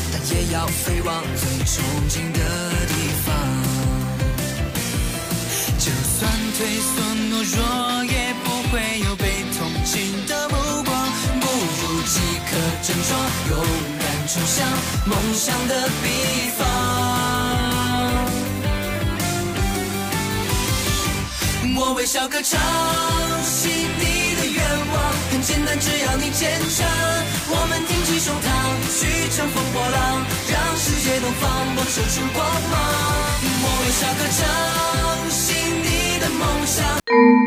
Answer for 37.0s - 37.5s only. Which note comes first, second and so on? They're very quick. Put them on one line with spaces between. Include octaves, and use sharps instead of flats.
A#4 B3 A3